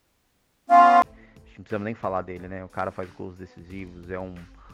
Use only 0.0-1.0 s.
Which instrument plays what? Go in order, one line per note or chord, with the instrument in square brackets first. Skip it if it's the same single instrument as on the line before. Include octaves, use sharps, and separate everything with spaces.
[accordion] B3 C#4 F4 [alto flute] F5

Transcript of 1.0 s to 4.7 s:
não precisamos nem falar dele, né? O cara faz gols decisivos, é um,